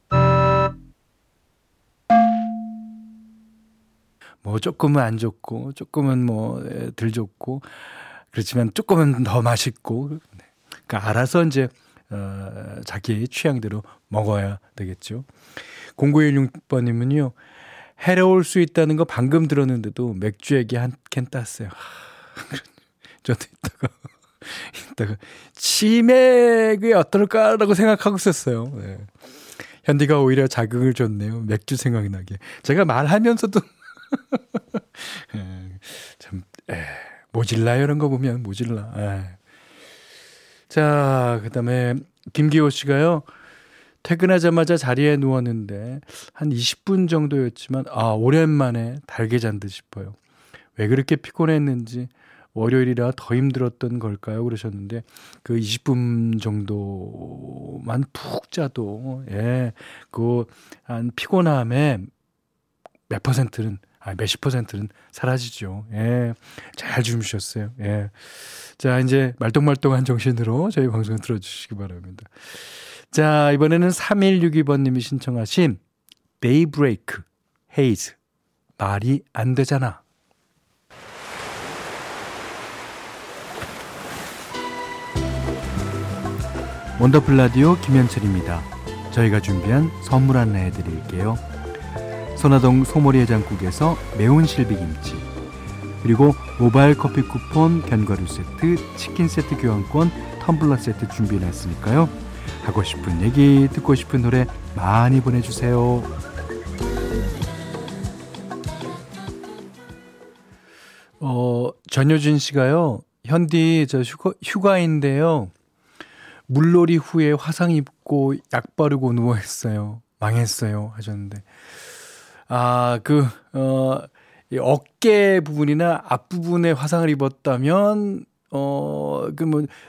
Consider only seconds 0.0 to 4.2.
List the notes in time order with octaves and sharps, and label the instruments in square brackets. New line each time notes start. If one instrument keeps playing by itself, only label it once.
[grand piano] F1 [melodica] G3 E6
[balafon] A3 F5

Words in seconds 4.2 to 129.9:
뭐 조금은 안 좋고, 조금은 뭐덜 예, 좋고, 그렇지만 조금은 더 맛있고, 네. 그러니까 알아서 이제, 어, 자기의 취향대로 먹어야 되겠죠. 0916번님은요, 해로울 수 있다는 거 방금 들었는데도 맥주 얘기 한 캔 땄어요. 저도 이따가, 이따가, 치맥이 어떨까라고 생각하고 있었어요. 네. 현디가 오히려 자극을 줬네요. 맥주 생각이 나게. 제가 말하면서도, 예, 참, 에, 모질라요. 이런 거 보면 모질라. 에. 자, 그 다음에, 김기호 씨가요. 퇴근하자마자 자리에 누웠는데 한 20분 정도였지만 아 오랜만에 달게 잔 듯 싶어요. 왜 그렇게 피곤했는지 월요일이라 더 힘들었던 걸까요? 그러셨는데 그 20분 정도만 푹 자도 예, 그 한 피곤함에 몇 퍼센트는 아, 몇십 퍼센트는 사라지죠. 예. 잘 주무셨어요. 예. 자, 이제 말똥말똥한 정신으로 저희 방송을 들어주시기 바랍니다. 자, 이번에는 3162번님이 신청하신 데이브레이크, 헤이즈. 말이 안 되잖아. 원더풀 라디오 김현철입니다. 저희가 준비한 선물 하나 해드릴게요. 소나동 소머리 해장국에서 매운 실비김치 그리고 모바일 커피 쿠폰, 견과류 세트, 치킨 세트 교환권, 텀블러 세트 준비해놨으니까요. 하고 싶은 얘기, 듣고 싶은 노래 많이 보내주세요. 어, 전효진 씨가요, 현디, 저 휴가, 휴가인데요. 물놀이 후에 화상 입고 약 바르고 누워있어요. 망했어요. 하셨는데. 아, 그, 어, 이 어깨 부분이나 앞부분에 화상을 입었다면, 어, 그 뭐,